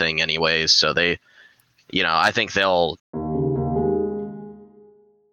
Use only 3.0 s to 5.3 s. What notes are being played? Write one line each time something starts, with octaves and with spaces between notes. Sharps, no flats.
D#2
C#3
D#2
G#3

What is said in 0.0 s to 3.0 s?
thing, anyways. So they, you know, I think they'll